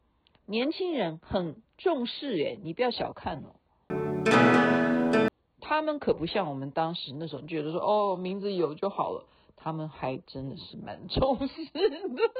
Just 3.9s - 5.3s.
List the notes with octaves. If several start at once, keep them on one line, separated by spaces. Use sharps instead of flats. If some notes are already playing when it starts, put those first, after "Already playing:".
Already playing: F#2 D3 A3
A3
E2 C#3 E3 B3
B3
A3